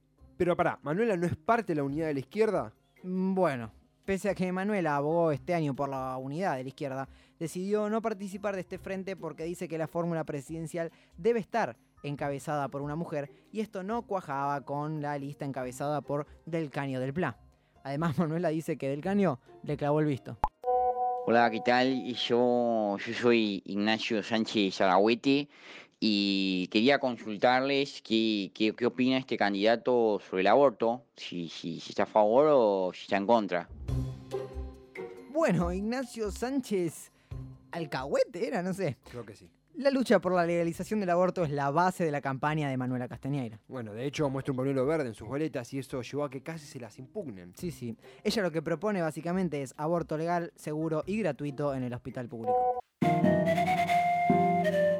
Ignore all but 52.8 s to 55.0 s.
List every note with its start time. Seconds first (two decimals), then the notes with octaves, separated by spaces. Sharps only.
53.02 D#3 F3 F5
53.23 E3 F#3 D#5
53.45 E5
53.55 F5
53.66 F#5
53.77 F5
53.87 F5
54.29 F3 G3
54.64 D#5
54.71 D5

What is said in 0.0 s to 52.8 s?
Pero pará, ¿Manuela no es parte de la unidad de la izquierda? Mm, bueno, pese a que Manuela abogó este año por la unidad de la izquierda, decidió no participar de este frente porque dice que la fórmula presidencial debe estar encabezada por una mujer y esto no cuajaba con la lista encabezada por Del Caño del Pla. Además, Manuela dice que Del Caño le clavó el visto. Hola, ¿qué tal? Yo, yo soy Ignacio Sánchez Zarahuete y quería consultarles qué, qué, opina este candidato sobre el aborto, si, si, si está a favor o si está en contra. Bueno, Ignacio Sánchez Alcahuete era, no sé. Creo que sí. La lucha por la legalización del aborto es la base de la campaña de Manuela Castañeira. Bueno, de hecho muestra un pañuelo verde en sus boletas y eso llevó a que casi se las impugnen. Sí, sí. Ella lo que propone básicamente es aborto legal, seguro y gratuito en el hospital público.